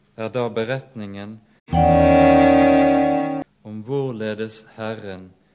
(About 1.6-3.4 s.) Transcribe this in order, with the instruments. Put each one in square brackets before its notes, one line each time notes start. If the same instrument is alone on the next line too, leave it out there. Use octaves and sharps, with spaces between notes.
[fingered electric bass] E2 [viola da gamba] D#3 C#4 [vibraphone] D5 F#5 G5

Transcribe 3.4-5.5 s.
om hvorledes Herren